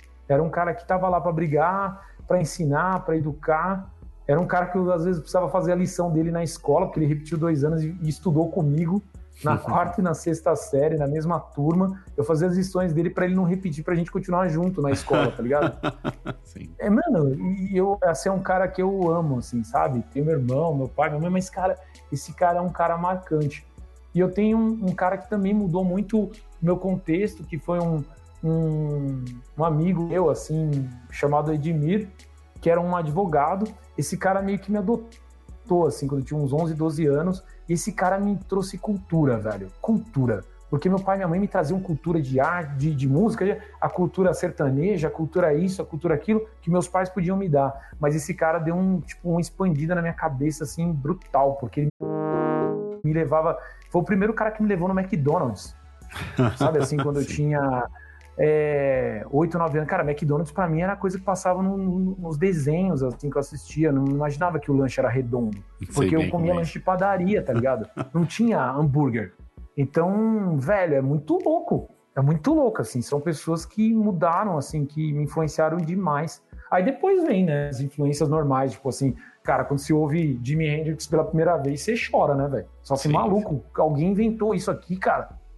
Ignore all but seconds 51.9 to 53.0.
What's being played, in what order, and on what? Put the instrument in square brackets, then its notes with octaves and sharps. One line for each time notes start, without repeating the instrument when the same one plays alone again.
[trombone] D#3 [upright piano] G#3
[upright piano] B3 F4 G#4
G#3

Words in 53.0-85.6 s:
me levava. Foi o primeiro cara que me levou no McDonald's. Sabe assim, quando eu tinha é, 8, 9 anos. Cara, McDonald's pra mim era a coisa que passava no, no, nos desenhos, assim, que eu assistia. Não imaginava que o lanche era redondo. Porque eu comia lanche de padaria, tá ligado? não tinha hambúrguer. Então, velho, é muito louco. É muito louco, assim. São pessoas que mudaram, assim, que me influenciaram demais. Aí depois vem, né, as influências normais, tipo assim, cara, quando se ouve Jimi Hendrix pela primeira vez, você chora, né, velho? Só assim, maluco, alguém inventou isso aqui, cara.